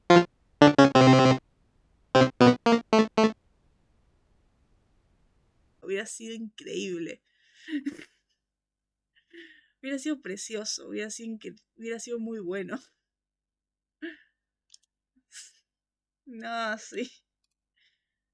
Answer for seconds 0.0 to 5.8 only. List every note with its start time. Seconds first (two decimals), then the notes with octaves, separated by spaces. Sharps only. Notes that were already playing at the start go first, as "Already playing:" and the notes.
0.10 F3 F4
0.61 D3 D4
0.78 C#3 C#4
0.95 C3 C4
2.15 C3 C4
2.40 B2 B3
2.66 A#3
2.93 A3
3.17 A3